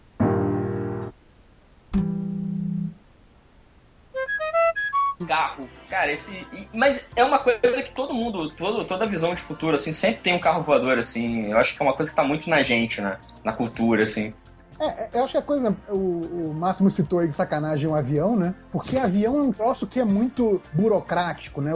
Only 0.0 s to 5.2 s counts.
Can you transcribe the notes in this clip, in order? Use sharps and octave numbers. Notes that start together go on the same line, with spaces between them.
A#1 G2 A#2 D#3 G3
E3 G3
C5
G#6
D#5
E5
G#6
C#6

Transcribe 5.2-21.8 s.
de carro. Cara, esse. mas é uma coisa que todo mundo, todo, toda visão de futuro, assim, sempre tem um carro voador, assim. Eu acho que é uma coisa que tá muito na gente, né? Na cultura, assim. É, é, eu acho que a coisa, o, o Máximo citou aí de sacanagem o avião, né? Porque avião é um troço que é muito burocrático, né?